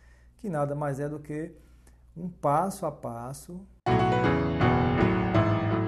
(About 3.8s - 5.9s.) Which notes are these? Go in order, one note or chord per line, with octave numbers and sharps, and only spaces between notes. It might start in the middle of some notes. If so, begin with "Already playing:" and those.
B1 A2 F#3 F#4
F#4
B4
E2 C#3 E3 G#4
F#1 E2 B2 F#4
A1 A2 F#3
A1 G#2 E3 E4
A2 F#3